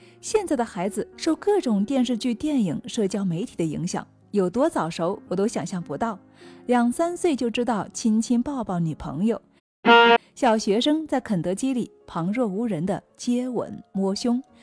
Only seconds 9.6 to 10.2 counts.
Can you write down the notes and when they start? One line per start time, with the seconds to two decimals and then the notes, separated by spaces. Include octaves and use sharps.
9.85 A#3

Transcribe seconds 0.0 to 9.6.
现在的孩子受各种电视剧、电影、社交媒体的影响，有多早熟，我都想象不到。两三岁就知道亲亲抱抱女朋友。